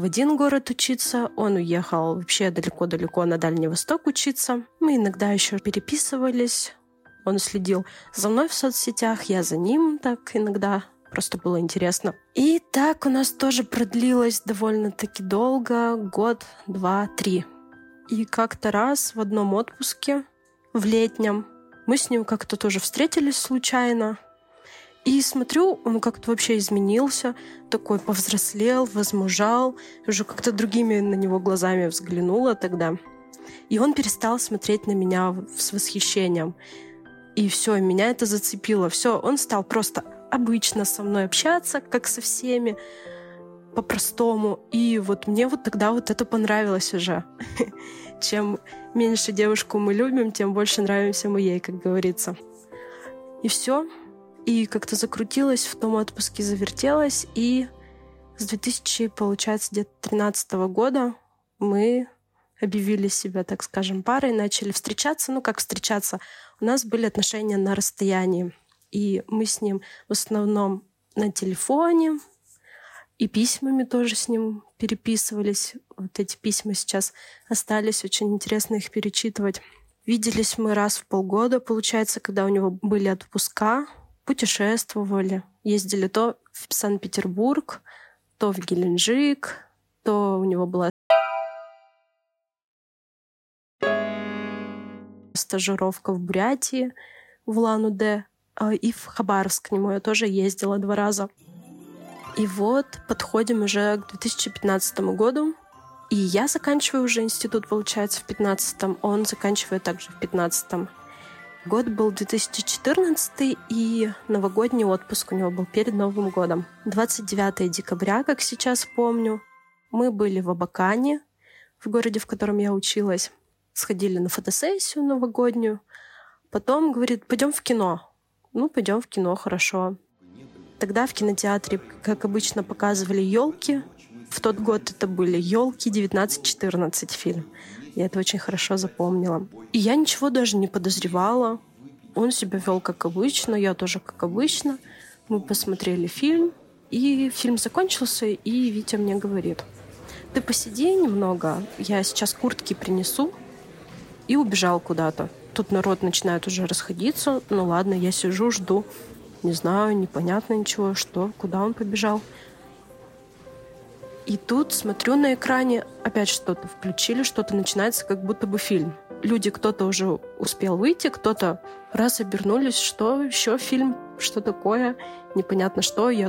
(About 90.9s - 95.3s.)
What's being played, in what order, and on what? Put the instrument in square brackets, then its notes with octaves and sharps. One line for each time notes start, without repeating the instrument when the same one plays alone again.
[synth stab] E5 G5 B5 D#6 F6 D7
[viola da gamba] G2 G#3 B3 [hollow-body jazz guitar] G#4 E5 [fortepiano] C#5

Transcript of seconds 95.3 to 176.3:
стажировка в Бурятии, в Улан-Удэ, а, и в Хабаровск к нему я тоже ездила два раза. И вот подходим уже к 2015 году, и я заканчиваю уже институт, получается, в 15-м, он заканчивает также в 15-м. Год был 2014, и новогодний отпуск у него был перед Новым годом. 29 декабря, как сейчас помню. Мы были в Абакане, в городе, в котором я училась. Сходили на фотосессию новогоднюю. Потом говорит, пойдем в кино. Ну, пойдем в кино, хорошо. Тогда в кинотеатре, как обычно, показывали елки. В тот год это были елки 19-14 фильм. Я это очень хорошо запомнила. И я ничего даже не подозревала. Он себя вел как обычно, я тоже как обычно. Мы посмотрели фильм, и фильм закончился, и Витя мне говорит, ты посиди немного, я сейчас куртки принесу, и убежал куда-то. Тут народ начинает уже расходиться. Ну ладно, я сижу, жду. Не знаю, непонятно ничего, что, куда он побежал. И тут смотрю на экране, опять что-то включили, что-то начинается, как будто бы фильм. Люди, кто-то уже успел выйти, кто-то раз обернулись, что еще фильм, что такое, непонятно что, я